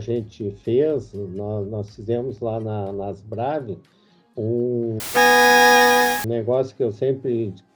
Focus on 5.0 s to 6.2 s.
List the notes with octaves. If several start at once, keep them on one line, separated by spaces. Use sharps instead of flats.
B3 G#5 A#6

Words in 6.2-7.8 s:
negócio que eu sempre